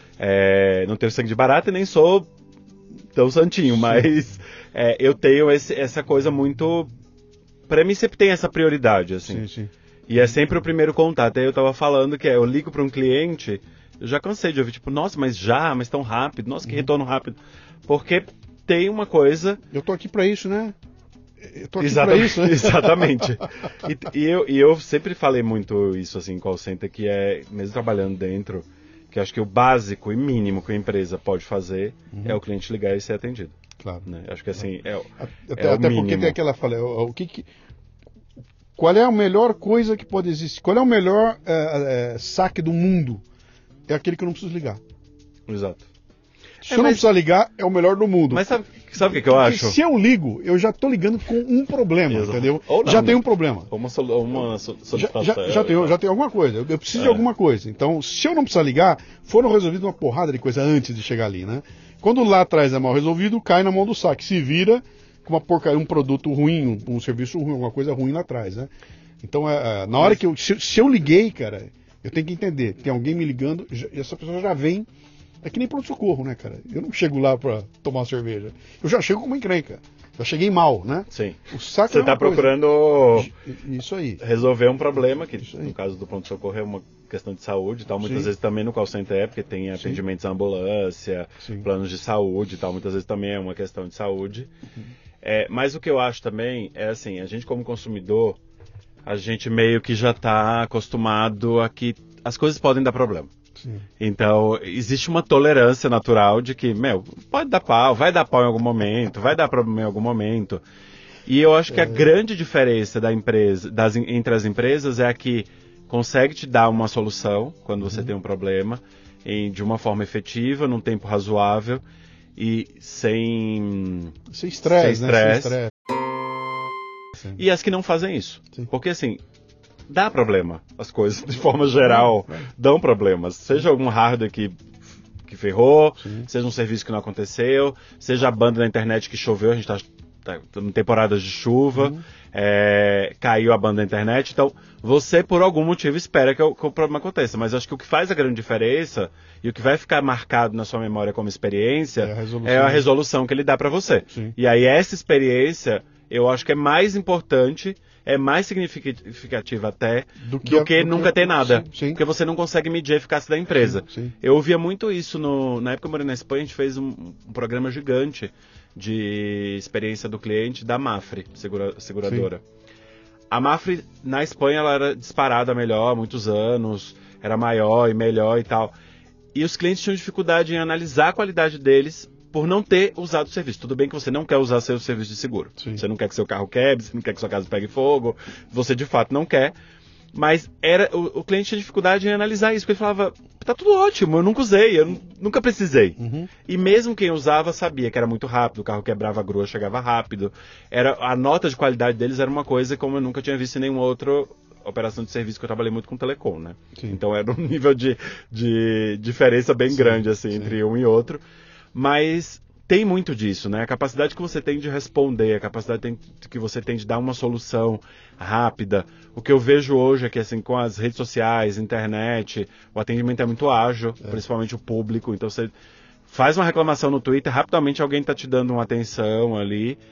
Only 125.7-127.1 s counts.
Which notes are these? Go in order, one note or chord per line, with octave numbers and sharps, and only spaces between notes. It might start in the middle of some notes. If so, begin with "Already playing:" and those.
C3 A#4 B5 C6